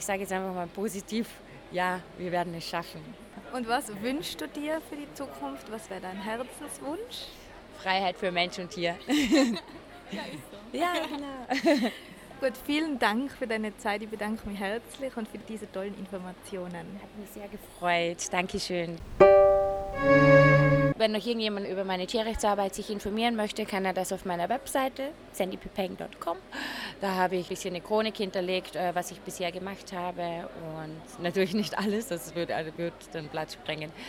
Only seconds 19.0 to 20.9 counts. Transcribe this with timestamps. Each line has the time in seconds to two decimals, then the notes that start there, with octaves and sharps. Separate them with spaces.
19.20 G4 D5
19.97 D3 C#4 C#5